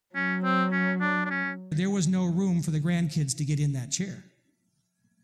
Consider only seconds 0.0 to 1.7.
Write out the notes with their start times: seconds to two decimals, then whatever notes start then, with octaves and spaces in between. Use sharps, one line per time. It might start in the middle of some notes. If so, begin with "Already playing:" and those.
0.15 F#3 C#4
0.44 C4
0.72 C#4
1.01 D4
1.25 D4
1.31 C#4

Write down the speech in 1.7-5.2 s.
there was no room for the grandkids to get in that chair.